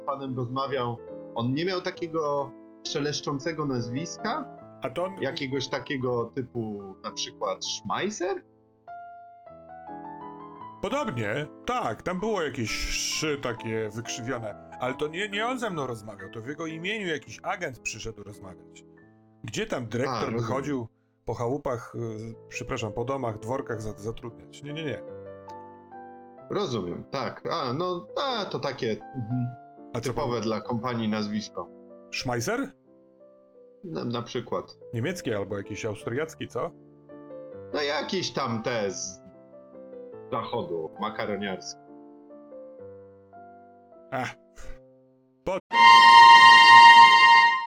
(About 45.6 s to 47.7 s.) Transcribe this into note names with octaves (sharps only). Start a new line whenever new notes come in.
A#5 C6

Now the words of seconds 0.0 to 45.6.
panem rozmawiał, on nie miał takiego szeleszczącego nazwiska? A to on, jakiegoś takiego typu na przykład Schmeiser? Podobnie, tak, tam było jakieś szy takie wykrzywione, ale to nie, nie on ze mną rozmawiał, to w jego imieniu jakiś agent przyszedł rozmawiać. Gdzie tam dyrektor A, by rozumiem. chodził po chałupach, y, przepraszam, po domach, dworkach za- zatrudniać? Nie, nie, nie. Rozumiem, tak. A, no, a, to takie mhm, A typowe dla kompanii nazwisko. Schmeiser? Na, na przykład. Niemiecki albo jakiś austriacki, co? No jakieś tam te z zachodu, makaroniarskie. Ach, po